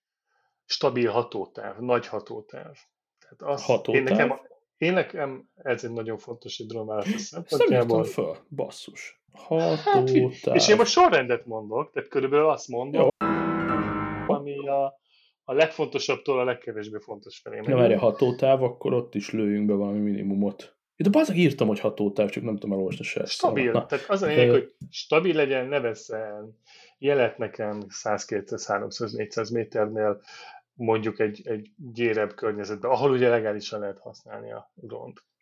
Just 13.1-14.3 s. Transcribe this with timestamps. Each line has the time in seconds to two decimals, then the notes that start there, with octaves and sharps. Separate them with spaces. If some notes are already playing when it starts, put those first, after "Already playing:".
13.21 G#1 G#2 E3 G3 B3 E6
13.60 F6
13.68 A1 G#2 D#3 E6